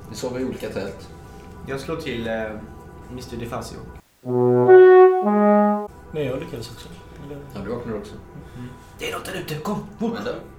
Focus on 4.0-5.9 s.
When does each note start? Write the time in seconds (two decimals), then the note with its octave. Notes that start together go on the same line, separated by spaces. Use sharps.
4.25 B2
4.66 F#4
5.23 G#3